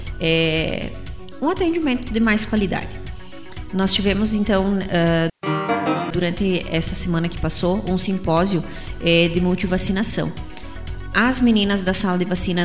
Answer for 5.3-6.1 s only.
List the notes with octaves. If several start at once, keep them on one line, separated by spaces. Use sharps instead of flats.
D#3 G3
G2 A#3 D4
C4 D#4
F3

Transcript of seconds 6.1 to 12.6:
durante essa semana que passou, um simpósio uh, de multivacinação. As meninas da sala de vacina